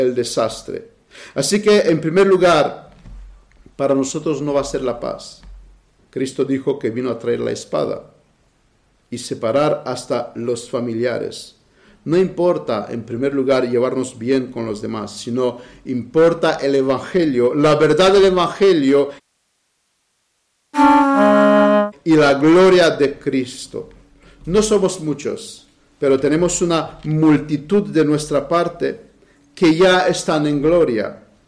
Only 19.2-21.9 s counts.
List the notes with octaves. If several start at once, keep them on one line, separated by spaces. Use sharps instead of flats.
C#4 D4
G#3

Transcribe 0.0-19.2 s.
el desastre. Así que, en primer lugar, para nosotros no va a ser la paz. Cristo dijo que vino a traer la espada y separar hasta los familiares. No importa, en primer lugar, llevarnos bien con los demás, sino importa el Evangelio, la verdad del Evangelio